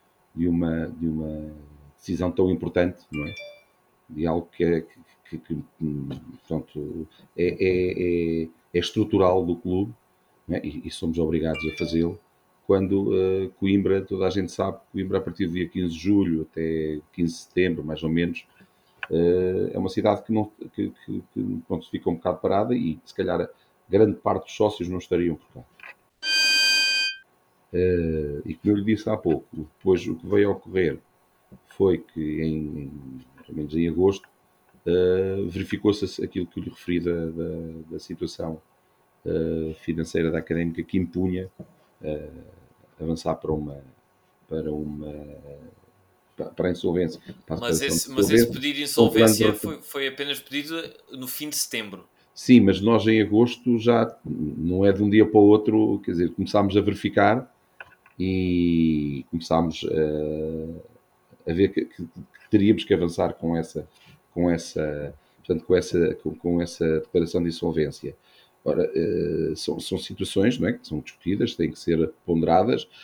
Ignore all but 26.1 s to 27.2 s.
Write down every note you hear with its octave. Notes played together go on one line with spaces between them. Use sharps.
G6 D#7